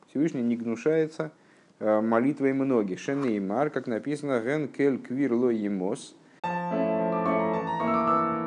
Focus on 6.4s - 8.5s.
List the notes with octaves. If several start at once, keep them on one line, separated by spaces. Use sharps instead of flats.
F3 A5
A3 C#4 E4
F3
D6
A3 C#4 E4 C#6
A#5
E3 A5
A#5
A#3 E4 C#6
E6
D6
E3 E6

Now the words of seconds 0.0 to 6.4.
Всевышний не гнушается молитвой многих. Шенеймар, как написано, ген кель квир ло емос–